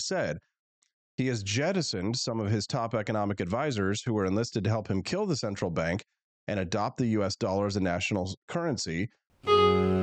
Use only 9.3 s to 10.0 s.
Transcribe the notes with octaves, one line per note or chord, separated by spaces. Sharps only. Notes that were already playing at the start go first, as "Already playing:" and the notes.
F#2 G#4